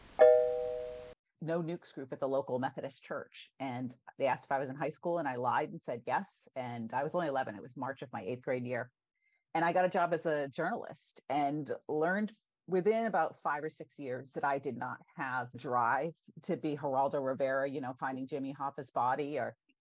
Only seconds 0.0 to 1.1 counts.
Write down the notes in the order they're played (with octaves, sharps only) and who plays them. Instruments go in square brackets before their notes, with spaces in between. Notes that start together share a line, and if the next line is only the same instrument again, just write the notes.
[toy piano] B4 D#5 G5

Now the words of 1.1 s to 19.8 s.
no nukes group at the local Methodist church. And they asked if I was in high school, and I lied and said yes. And I was only 11. It was March of my eighth grade year. And I got a job as a journalist and learned within about five or six years that I did not have drive to be Geraldo Rivera, you know, finding Jimmy Hoffa's body or